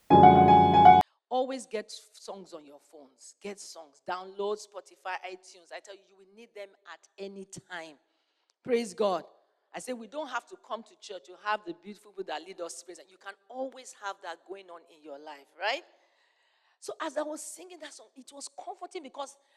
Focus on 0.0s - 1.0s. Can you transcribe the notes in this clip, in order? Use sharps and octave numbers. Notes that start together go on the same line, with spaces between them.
F#2 D3 F3 G#3 G#5
F#5
F#5
G#5
G#5
F#5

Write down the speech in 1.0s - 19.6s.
always get songs on your phones. Get songs, download Spotify, iTunes. I tell you, you will need them at any time. Praise God. I say we don't have to come to church to have the beautiful people that lead us to praise. You can always have that going on in your life, right? So as I was singing that song, it was comforting because,